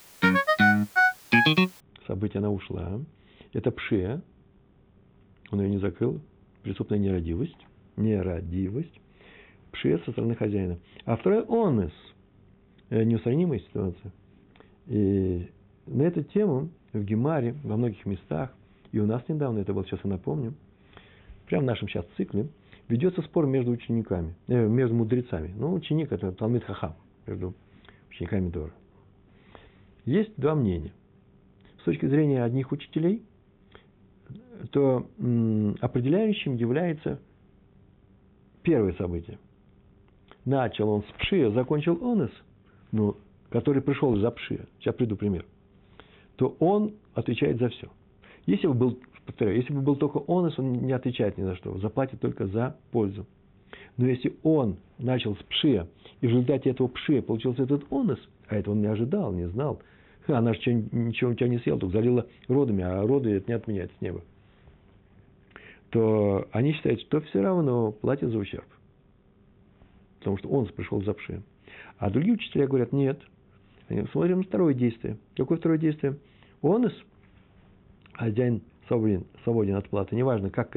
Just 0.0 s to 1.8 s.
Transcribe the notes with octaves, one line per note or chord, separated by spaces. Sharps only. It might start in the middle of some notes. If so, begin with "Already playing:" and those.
F#2 A#4
C#5
D#5
G#2 F#5
F#5
A#2 G#5
D#3
F#3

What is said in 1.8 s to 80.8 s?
событие, она ушла, это пше, он ее не закрыл, преступная нерадивость, нерадивость, пшия со стороны хозяина. А второй онес, э, неустранимая ситуация. И на эту тему в Гемаре, во многих местах, и у нас недавно, это было, сейчас я напомню, прямо в нашем сейчас цикле, ведется спор между учениками, э, между мудрецами. Ну, ученик– это Талмит Хахам, между учениками Дора. Есть два мнения. С точки зрения одних учителей, то определяющим является первое событие. Начал он с пшия, закончил онес, ну, который пришел из-за пшия. Сейчас приду пример. То он отвечает за все. Если бы был, повторяю, если бы был только онес, он не отвечает ни за что, заплатит только за пользу. Но если он начал с пшия, и в результате этого пшия получился этот онес, а это он не ожидал, не знал, Она же ничего у тебя не съела, только залила родами, а роды это не отменяет с неба. То они считают, что все равно платят за ущерб. Потому что он пришел за пши. А другие учителя говорят, нет. Смотрим на второе действие. Какое второе действие? Онос, хозяин свободен, свободен от платы. Неважно, как к